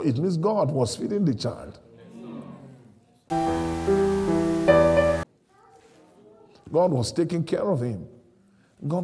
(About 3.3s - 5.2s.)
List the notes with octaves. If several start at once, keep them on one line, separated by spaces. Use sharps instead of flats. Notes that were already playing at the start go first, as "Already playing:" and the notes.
Already playing: E3 G5
E2
G3
E3
E2 D5
D5